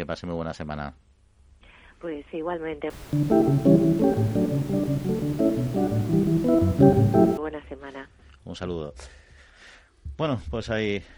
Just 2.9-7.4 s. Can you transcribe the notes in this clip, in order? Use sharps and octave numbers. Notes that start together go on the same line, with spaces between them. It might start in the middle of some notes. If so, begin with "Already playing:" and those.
D3
A3 E4 G4
C#3
E3 G3 C#4
E3
A3 C#4 G4
A2
F#3 A3 D4
C#3
G3 D4
C#3
F#3 A3
D3
A3 C#4 E4
B2
G3 D4 F#4
A2
E3 G3
E3
B3 E4
F#2
C#3 G3 C#4 G4
A2
F#3 A3 E4 G4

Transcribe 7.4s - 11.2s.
buena semana. Un saludo. Bueno, pues hay